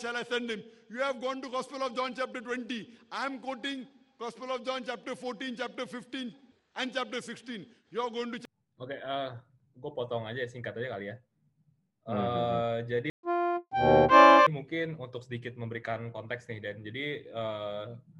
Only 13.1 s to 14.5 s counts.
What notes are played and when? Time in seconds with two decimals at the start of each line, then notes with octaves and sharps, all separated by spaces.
13.26 F4
13.74 D#2 B2 G5
14.11 C#4 E4 C5 D5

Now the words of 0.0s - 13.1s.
shall I send him. You have gone to Gospel of John chapter 20. I am quoting Gospel of John chapter 14, chapter 15, and chapter 16. You are going to... Oke, okay, uh, gue potong aja singkat aja kali ya. Uh, hmm. Jadi